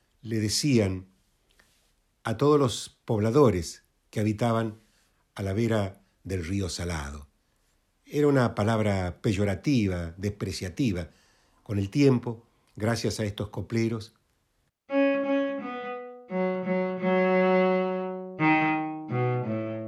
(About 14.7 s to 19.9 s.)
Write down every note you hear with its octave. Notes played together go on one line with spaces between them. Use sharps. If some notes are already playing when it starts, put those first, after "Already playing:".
C#4
C#4
B3
F#3
F#3
F#3
D#3
B2
A2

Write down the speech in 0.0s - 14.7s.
le decían a todos los pobladores que habitaban a la vera del río Salado. Era una palabra peyorativa, despreciativa. Con el tiempo, gracias a estos copleros,